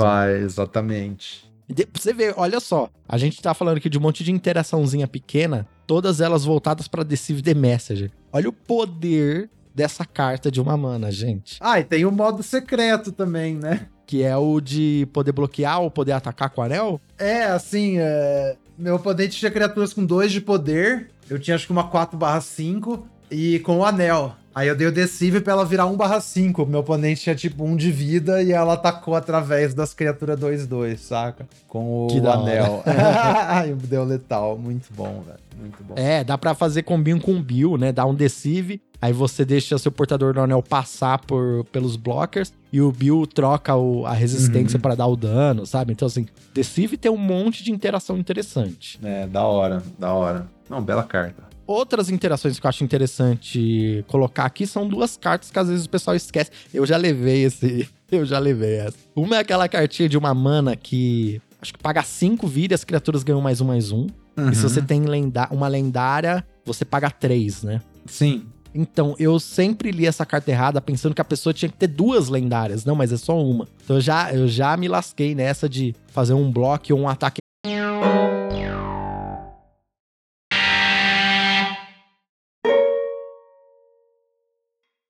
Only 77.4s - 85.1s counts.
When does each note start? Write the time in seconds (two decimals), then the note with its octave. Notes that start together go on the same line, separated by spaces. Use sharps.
77.64 G#3
78.02 G3 B4 D#5
78.50 G1
80.52 G3 A#4
82.65 A#4 C#5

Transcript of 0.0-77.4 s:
Vai, exatamente. De- pra você ver, olha só, a gente tá falando aqui de um monte de interaçãozinha pequena, todas elas voltadas pra Deceive the Messenger. Olha o poder dessa carta de uma mana, gente. Ah, e tem o modo secreto também, né? Que é o de poder bloquear ou poder atacar com o anel. É, assim, é, meu oponente tinha criaturas com 2 de poder. Eu tinha acho que uma 4 5 e com o anel. Aí eu dei o Deceive pra ela virar 1 5 Meu oponente tinha tipo 1 de vida e ela atacou através das criaturas 2-2, saca? Com o Que anel. Aí deu letal. Muito bom, velho. Muito bom. É, dá pra fazer combinho com o Bill, né? Dá um Deceive, aí você deixa seu portador do anel passar por, pelos blockers e o Bill troca o- a resistência pra dar o dano, sabe? Então, assim, Deceive tem um monte de interação interessante. É, da hora, da hora. Não, bela carta. Outras interações que eu acho interessante colocar aqui são duas cartas que às vezes o pessoal esquece. Eu já levei esse. Eu já levei essa. Uma é aquela cartinha de uma mana que. Acho que paga 5 vida e as criaturas ganham mais um, mais um. E se você tem lenda uma lendária, você paga 3, né? Sim. Então, eu sempre li essa carta errada pensando que a pessoa tinha que ter duas lendárias. Não, mas é só uma. Então eu já, eu já me lasquei nessa de fazer um bloco ou um ataque